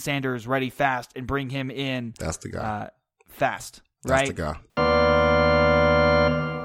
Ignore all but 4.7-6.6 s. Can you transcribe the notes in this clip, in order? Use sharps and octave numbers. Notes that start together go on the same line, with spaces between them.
D#2 B3 D5 C6 F6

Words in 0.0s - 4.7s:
Sanders ready fast and bring him in That's the guy. uh, fast, That's right? the guy.